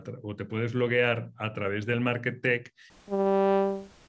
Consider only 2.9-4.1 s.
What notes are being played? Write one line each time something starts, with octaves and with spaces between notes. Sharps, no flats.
G3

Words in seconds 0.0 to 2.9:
o te puedes loguear a través del Market Tech